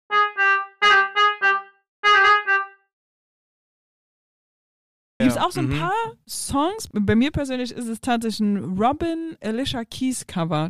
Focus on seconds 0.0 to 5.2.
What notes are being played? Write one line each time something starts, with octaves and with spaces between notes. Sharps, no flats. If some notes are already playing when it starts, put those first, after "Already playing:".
G#4
G4
G#4
G4
G#4
G4
G#4
G4
G#4
G4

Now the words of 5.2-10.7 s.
Gibt es auch so ein Mhm. paar Songs. Bei mir persönlich ist es tatsächlich ein Robin Alicia Keys Cover.